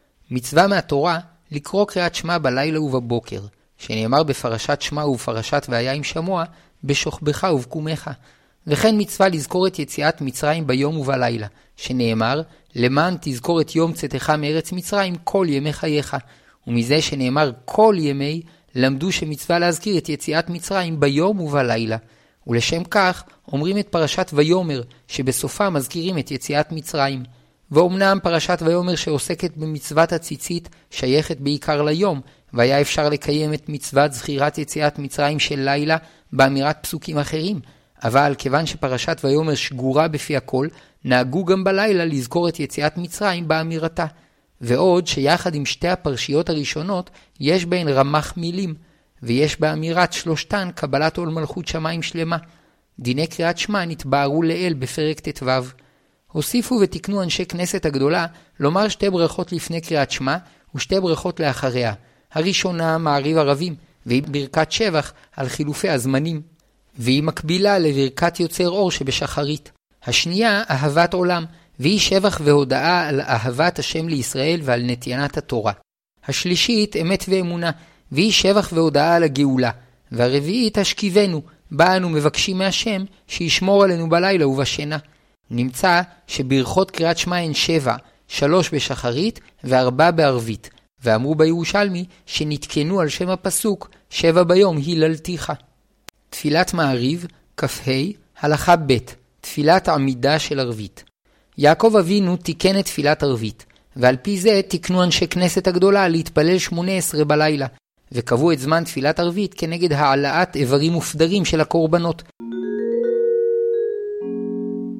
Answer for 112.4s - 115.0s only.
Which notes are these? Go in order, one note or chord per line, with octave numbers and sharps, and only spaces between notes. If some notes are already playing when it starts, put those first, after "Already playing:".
Already playing: A#3 F4
F#4
G#4
A#4
B4
F#4 A#4
G#4
F#3 A#3 C#4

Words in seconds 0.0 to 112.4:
מצווה מהתורה לקרוא קריאת שמע בלילה ובבוקר, שנאמר בפרשת שמע ובפרשת והיה עם שמוע, בשוכבך ובקומך. וכן מצווה לזכור את יציאת מצרים ביום ובלילה, שנאמר, למען תזכור את יום צאתך מארץ מצרים כל ימי חייך. ומזה שנאמר כל ימי, למדו שמצווה להזכיר את יציאת מצרים ביום ובלילה. ולשם כך אומרים את פרשת ויאמר, שבסופה מזכירים את יציאת מצרים. ואומנם פרשת ויאמר שעוסקת במצוות הציצית שייכת בעיקר ליום, והיה אפשר לקיים את מצוות זכירת יציאת מצרים של לילה באמירת פסוקים אחרים. אבל כיוון שפרשת ויאמר שגורה בפי הכל, נהגו גם בלילה לזכור את יציאת מצרים באמירתה. ועוד שיחד עם שתי הפרשיות הראשונות, יש בהן רמ"ח מילים. ויש באמירת שלושתן קבלת עול מלכות שמיים שלמה. דיני קריאת שמע נתבהרו לעיל בפרק ט"ו. הוסיפו ותיקנו אנשי כנסת הגדולה לומר שתי ברכות לפני קריאת שמע ושתי ברכות לאחריה. הראשונה מעריב ערבים, והיא ברכת שבח על חילופי הזמנים, והיא מקבילה לברכת יוצר אור שבשחרית. השנייה, אהבת עולם, והיא שבח והודאה על אהבת השם לישראל ועל נתינת התורה. השלישית, אמת ואמונה, והיא שבח והודאה על הגאולה. והרביעית השכיבנו, בה אנו מבקשים מהשם שישמור עלינו בלילה ובשינה. נמצא שברכות קריאת שמע הן שבע, שלוש בשחרית וארבע בערבית, ואמרו בירושלמי שנתקנו על שם הפסוק שבע ביום היללתיך. תפילת מעריב, כ"ה, הלכה ב', תפילת עמידה של ערבית. יעקב אבינו תיקן את תפילת ערבית, ועל פי זה תיקנו אנשי כנסת הגדולה להתפלל שמונה עשרה בלילה, וקבעו את זמן תפילת ערבית כנגד העלאת איברים מופדרים של הקורבנות,